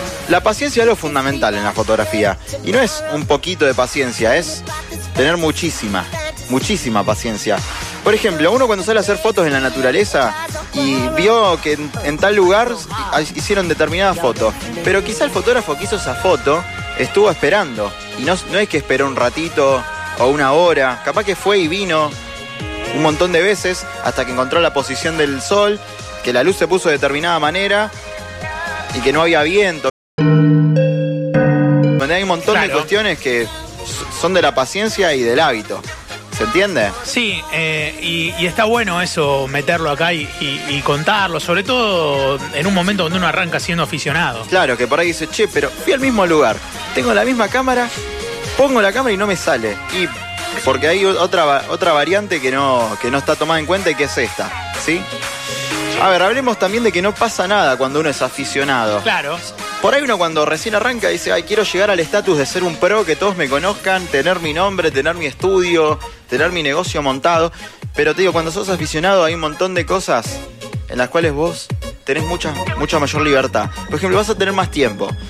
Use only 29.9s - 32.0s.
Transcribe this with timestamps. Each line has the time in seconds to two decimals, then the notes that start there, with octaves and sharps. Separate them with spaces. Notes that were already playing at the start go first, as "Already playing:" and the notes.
30.18 D#3 G#3 D4 A#4
30.76 C5
31.34 D3 G3 A#3 D4 C5
31.83 A#4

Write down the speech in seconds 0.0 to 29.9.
la paciencia es lo fundamental en la fotografía. Y no es un poquito de paciencia, es tener muchísima, muchísima paciencia. Por ejemplo, uno cuando sale a hacer fotos en la naturaleza y vio que en, en tal lugar hicieron determinada foto, pero quizá el fotógrafo que hizo esa foto estuvo esperando. Y no, no es que esperó un ratito o una hora, capaz que fue y vino un montón de veces hasta que encontró la posición del sol, que la luz se puso de determinada manera y que no había viento.